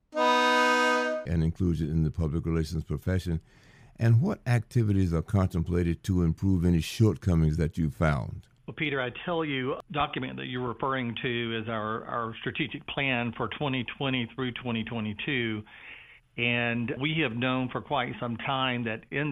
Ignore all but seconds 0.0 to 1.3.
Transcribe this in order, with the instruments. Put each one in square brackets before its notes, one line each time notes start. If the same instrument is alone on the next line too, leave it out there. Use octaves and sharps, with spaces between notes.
[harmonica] B3 D#4